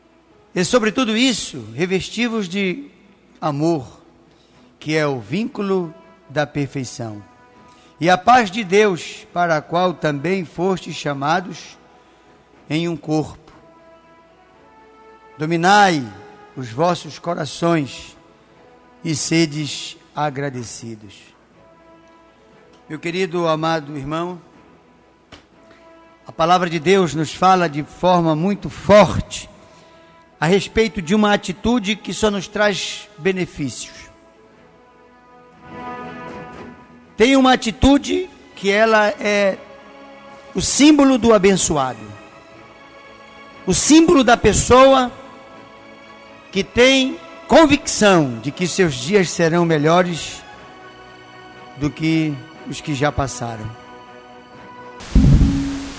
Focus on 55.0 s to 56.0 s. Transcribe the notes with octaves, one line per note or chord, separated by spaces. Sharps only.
C4
C#3
D4
C#4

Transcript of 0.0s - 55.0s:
E sobre tudo isso, revestivos de amor, que é o vínculo da perfeição. E a paz de Deus, para a qual também fostes chamados em um corpo Dominai os vossos corações e sedes agradecidos. Meu querido amado irmão, a palavra de Deus nos fala de forma muito forte a respeito de uma atitude que só nos traz benefícios. Tem uma atitude que ela é o símbolo do abençoado. O símbolo da pessoa que tem convicção de que seus dias serão melhores do que os que já passaram.